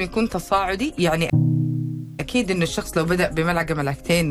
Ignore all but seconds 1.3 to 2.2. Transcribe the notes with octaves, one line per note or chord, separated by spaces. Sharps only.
B2 D#3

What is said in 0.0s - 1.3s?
يكون تصاعدي؟ يعني